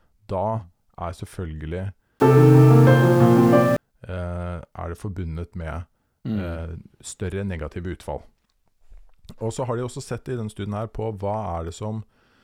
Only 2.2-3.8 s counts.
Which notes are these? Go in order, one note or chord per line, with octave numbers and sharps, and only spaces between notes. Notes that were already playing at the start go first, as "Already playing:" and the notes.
C3 A4
D#3
C3
A#3
A#2 C5
F3
A#2
C4
C4 D5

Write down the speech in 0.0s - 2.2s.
da er selvfølgelig